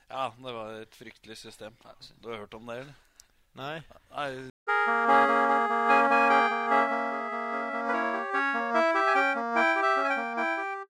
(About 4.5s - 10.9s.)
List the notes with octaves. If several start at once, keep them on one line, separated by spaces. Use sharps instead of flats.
G#4 A#4
A#3
C#4 G#4
A#3
G#4
A#3
C#4 G#5
A#3 G#5
G#4 G5
A#3
C#4 E5
A#3
G#4
A#3
C#4
A#3
B4
E4 C#5
G4
C#4 C#5
A#3
E4 E5
G4 E5
G#5
C#4 G5
A#3
E4 G5
G4
E5
C#4
G#5
G5
A#3
E4 G5
G4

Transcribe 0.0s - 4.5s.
Ja, det var et fryktelig system. Du har hørt om det, eller? Nei. Nei,